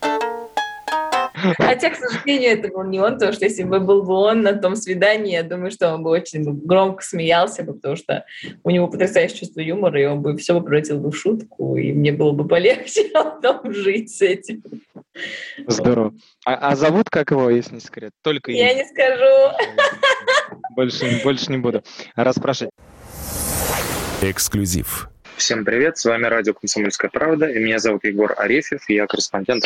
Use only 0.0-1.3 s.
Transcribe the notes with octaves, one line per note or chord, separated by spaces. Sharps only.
A3 D4 A4
A#3
G#5
D#4 G#5
C3 B3 C4 C5